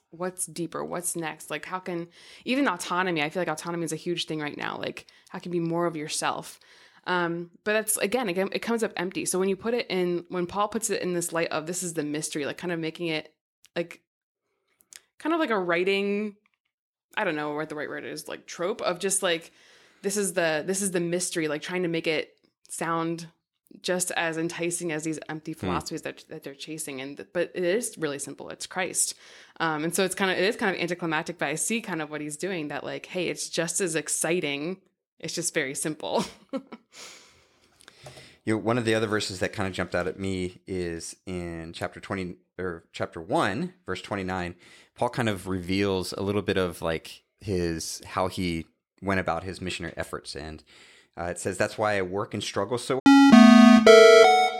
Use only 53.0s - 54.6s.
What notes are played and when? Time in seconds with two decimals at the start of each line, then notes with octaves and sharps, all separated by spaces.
53.06 C#4
53.32 A3 B3
53.87 A4 A#4 E5
54.24 F#5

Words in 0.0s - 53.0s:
what's deeper what's next like how can even autonomy i feel like autonomy is a huge thing right now like how can be more of yourself? Um but that's again again it comes up empty. So when you put it in when paul puts it in this light of this is the mystery like kind of making it like kind of like a writing i don't know what the right word is like trope of just like this is the this is the mystery like trying to make it sound just as enticing as these empty philosophies that, that they're chasing. And but it is really simple. It's christ. Um, and so it's kind of it is kind of anticlimactic but i see kind of what he's doing that like hey it's just as exciting. It's just very simple. You know, one of the other verses that kind of jumped out at me is in chapter 20 or chapter 1, verse 29. Paul kind of reveals a little bit of like his how he went about his missionary efforts. And uh, it says that's why I work and struggle so